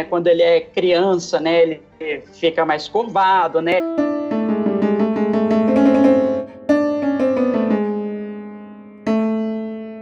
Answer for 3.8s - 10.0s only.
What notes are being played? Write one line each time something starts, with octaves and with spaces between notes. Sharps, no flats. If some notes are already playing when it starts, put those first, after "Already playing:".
Already playing: E4
D4
A3
G#3
G3
G#3
A3
G#3
A3
A3
C4
C#4
C4
C#4
C4
D4
C#4
C4
B3
A3
G#3
A3